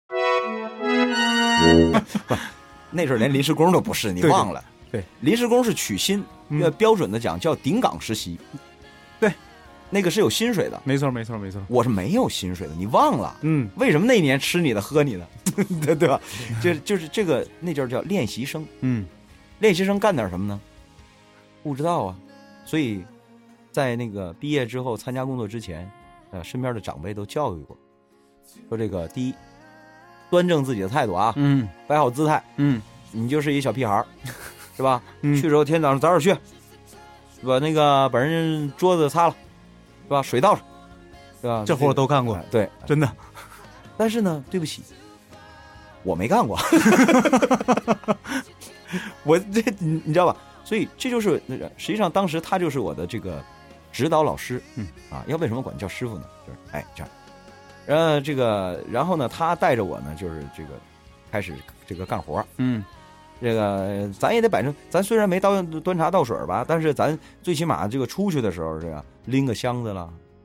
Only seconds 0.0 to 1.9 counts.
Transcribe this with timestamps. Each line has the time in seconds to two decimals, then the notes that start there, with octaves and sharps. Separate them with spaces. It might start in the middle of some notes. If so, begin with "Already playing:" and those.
0.12 F#4 B4 E5
0.45 A3
0.80 B3 G#4 E5
1.10 A#3 A#5 F#6
1.59 E2